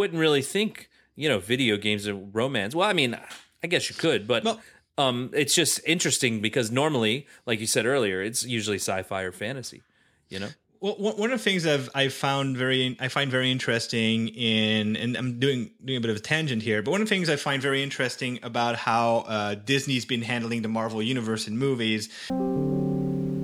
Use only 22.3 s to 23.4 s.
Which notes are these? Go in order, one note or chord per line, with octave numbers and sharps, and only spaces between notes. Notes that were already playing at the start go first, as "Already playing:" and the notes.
Already playing: F#3 C4
G4
D3
F#3